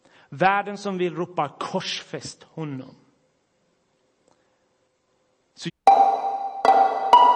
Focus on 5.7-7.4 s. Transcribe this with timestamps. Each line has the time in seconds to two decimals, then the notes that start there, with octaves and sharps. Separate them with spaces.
5.87 G5
6.65 E5 G5
7.13 B5